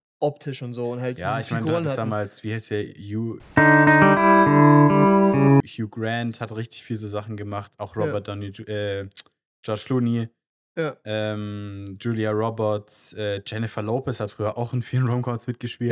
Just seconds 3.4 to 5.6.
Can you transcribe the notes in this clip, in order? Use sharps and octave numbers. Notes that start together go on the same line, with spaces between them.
D3 D#4
D#4
G3
E4
D3
G3
C#3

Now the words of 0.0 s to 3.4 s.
optisch und so und halt Ja, ich meine, du hattest damals, wie heißt der, Hugh,